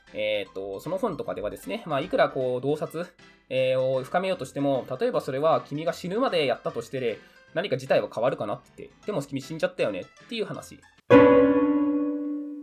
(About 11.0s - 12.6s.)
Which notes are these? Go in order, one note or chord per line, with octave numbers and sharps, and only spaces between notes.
C#4 D4 B4 C#5